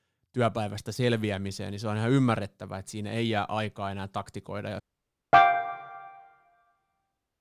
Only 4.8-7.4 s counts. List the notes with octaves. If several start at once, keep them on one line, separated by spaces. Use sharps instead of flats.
F5 G5 D6